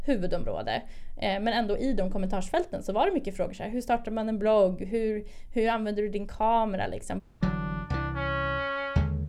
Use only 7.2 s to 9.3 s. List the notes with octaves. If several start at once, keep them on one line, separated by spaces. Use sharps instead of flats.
G1 E3 F#3 D4
C2 E3 D4
C#4
D#2 D3 G#3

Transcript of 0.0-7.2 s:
huvudområde. Eh, men ändå i de kommentarsfälten så var det mycket frågor så här, hur startar man en blogg? Hur, hur använder du din kamera liksom?